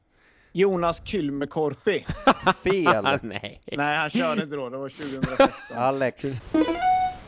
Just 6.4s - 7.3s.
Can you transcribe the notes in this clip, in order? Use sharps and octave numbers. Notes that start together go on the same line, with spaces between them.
D#4
B4
E4
F5
F#5